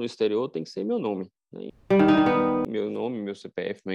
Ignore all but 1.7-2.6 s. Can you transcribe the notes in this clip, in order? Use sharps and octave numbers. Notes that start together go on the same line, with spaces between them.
G3
D#3
D#4
D#3
B3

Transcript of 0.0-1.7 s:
exterior tem que ser meu nome, né?